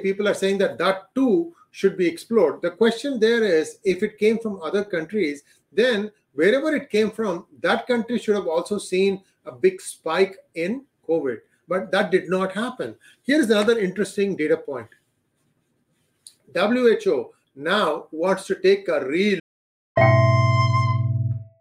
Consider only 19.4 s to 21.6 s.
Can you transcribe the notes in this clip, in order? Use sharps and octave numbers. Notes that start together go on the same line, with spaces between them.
G#2 B2 E5 G5 C6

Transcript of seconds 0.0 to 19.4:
people are saying that that too should be explored. The question there is if it came from other countries, then wherever it came from, that country should have also seen a big spike in COVID. But that did not happen. Here's another interesting data point WHO now wants to take a real